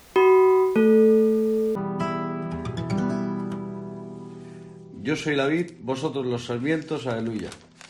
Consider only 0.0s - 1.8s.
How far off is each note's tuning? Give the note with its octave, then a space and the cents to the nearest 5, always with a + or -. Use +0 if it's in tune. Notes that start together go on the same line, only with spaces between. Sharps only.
F#4 +25 B5 +0 D#6 -5
A3 +0 A4 -5